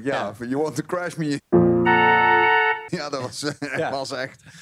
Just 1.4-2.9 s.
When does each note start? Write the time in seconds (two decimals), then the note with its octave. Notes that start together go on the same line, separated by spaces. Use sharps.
1.52 F2 A#2 F3
1.86 A4 F#5 A#5
2.43 C#7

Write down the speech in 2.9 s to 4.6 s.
Ja, dat was, Ja. was echt...